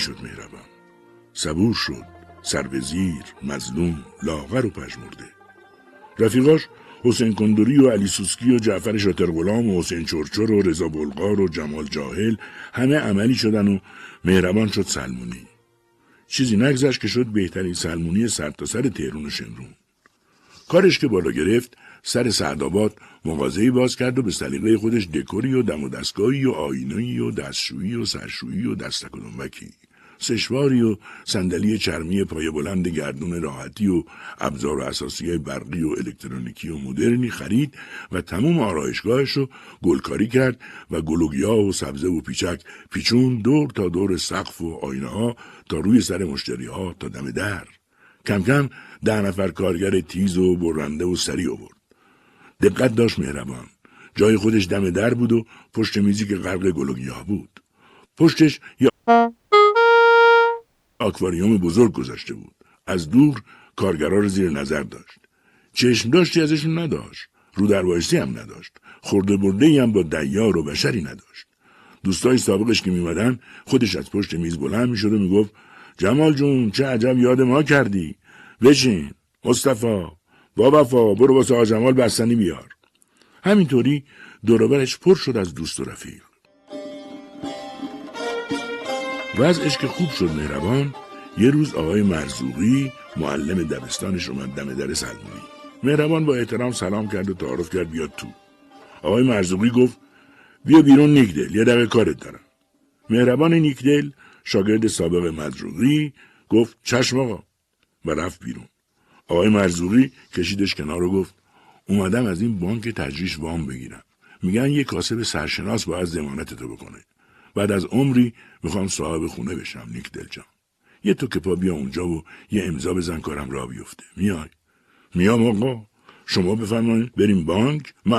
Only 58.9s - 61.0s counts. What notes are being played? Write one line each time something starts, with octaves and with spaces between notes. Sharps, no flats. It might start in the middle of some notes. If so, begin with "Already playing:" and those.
A#3
G#4
A#4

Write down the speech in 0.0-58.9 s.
شد مهربان. صبور شد. سربزیر مظلوم لاغر و پژمرده رفیقاش حسین کندوری و علی سوسکی و جعفر شاتر غلام و حسین چرچر و رضا بلغار و جمال جاهل همه عملی شدن و مهربان شد سلمونی. چیزی نگذشت که شد بهترین سلمونی سرتاسر سر تهرون و شمرون. کارش که بالا گرفت سر سعدآباد مغازه‌ای باز کرد و به سلیقه خودش دکوری و دم و دستگاهی و آینه‌ای و دستشویی و سرشویی و دستک سشواری و صندلی چرمی پای بلند گردون راحتی و ابزار و اساسی برقی و الکترونیکی و مدرنی خرید و تمام آرایشگاهش رو گلکاری کرد و گلوگیا و سبزه و پیچک پیچون دور تا دور سقف و آینه ها تا روی سر مشتری ها تا دم در. کم کم ده نفر کارگر تیز و برنده و سری آورد. دقت داشت مهربان. جای خودش دم در بود و پشت میزی که غرق گلوگیا بود. پشتش یه